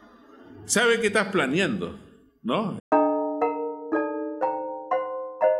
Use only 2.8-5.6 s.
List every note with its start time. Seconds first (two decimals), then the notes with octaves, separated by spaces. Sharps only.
2.92 D4 A4 D#5 G5 A#5
3.41 A#4 F#5 A#5
3.92 D#4 A4 D5 A5
4.41 C5 G5 A#5
4.91 C5 F#5 C6
5.41 C5 D#5 F#5 A#5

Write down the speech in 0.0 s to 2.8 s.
Sabe qué estás planeando. ¿No?